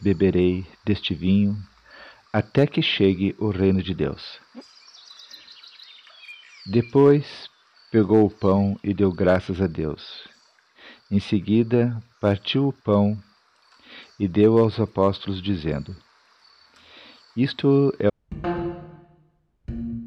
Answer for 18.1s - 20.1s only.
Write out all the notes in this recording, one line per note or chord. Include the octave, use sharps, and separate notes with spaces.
D#3
F3
D#3
A#2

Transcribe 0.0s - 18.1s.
beberei deste vinho até que chegue o reino de Deus. Depois pegou o pão e deu graças a Deus. Em seguida, partiu o pão e deu aos apóstolos, dizendo: isto é